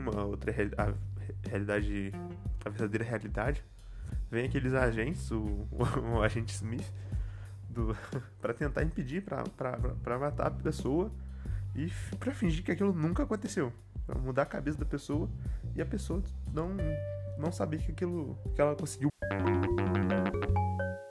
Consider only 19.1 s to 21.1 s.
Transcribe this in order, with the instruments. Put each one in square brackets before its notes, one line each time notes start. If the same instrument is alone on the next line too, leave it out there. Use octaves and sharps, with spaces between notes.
[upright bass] F#2 [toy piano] D5
[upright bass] G2
F#2
[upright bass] G2 [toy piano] F4
[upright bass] F#2
G2
[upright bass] F#2 [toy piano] F4
[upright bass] G2
F#2
[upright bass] G2 [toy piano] F4
[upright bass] F#2
[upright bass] G2 [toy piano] C#5
[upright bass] F#2
G2
[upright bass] F#2 [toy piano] G#4
[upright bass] G2
F#2
[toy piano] G#5
C#5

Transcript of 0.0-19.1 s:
uma outra a realidade, a verdadeira realidade, vem aqueles agentes, o, o, o agente Smith, para tentar impedir, para matar a pessoa e para fingir que aquilo nunca aconteceu. Pra mudar a cabeça da pessoa e a pessoa não, não saber que aquilo que ela conseguiu